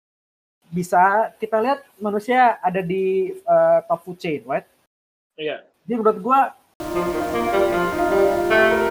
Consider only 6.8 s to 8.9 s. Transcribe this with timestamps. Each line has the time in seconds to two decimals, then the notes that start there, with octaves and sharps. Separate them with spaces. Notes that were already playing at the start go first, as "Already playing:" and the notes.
Already playing: D#4 F4 D5
6.95 F3 F4
7.14 D#3
7.20 F4
7.34 A#3
7.46 F4
7.52 G3
7.72 F3 F4
7.92 D#4
7.98 F4
8.11 G3
8.24 F4
8.50 A3 G4
8.71 A#4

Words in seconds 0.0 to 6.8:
bisa kita lihat manusia ada di uh, top food chain, right? Iya. Jadi menurut gua